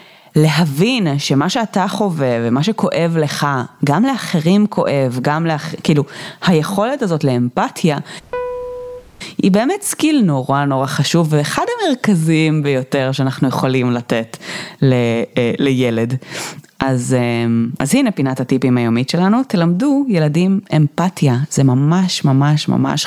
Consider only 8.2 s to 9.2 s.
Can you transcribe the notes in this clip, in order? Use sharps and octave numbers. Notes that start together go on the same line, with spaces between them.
B4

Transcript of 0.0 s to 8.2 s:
להבין שמה שאתה חווה ומה שכואב לך, גם לאחרים כואב, גם לאח... כאילו, היכולת הזאת לאמפתיה,